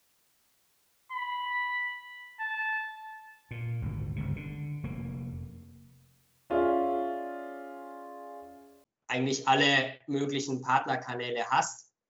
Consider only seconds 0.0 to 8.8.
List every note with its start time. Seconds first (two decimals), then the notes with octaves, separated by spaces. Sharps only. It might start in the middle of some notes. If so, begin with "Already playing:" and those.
1.12 B5
2.40 A5
3.51 A#2
3.82 G#1 D2
4.16 G1 C#2 C3
4.36 D3
4.83 F1 A#3
6.50 C#4 F4 G#4 C#5 D5 E5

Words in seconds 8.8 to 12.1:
eigentlich alle möglichen Partnerkanäle hast.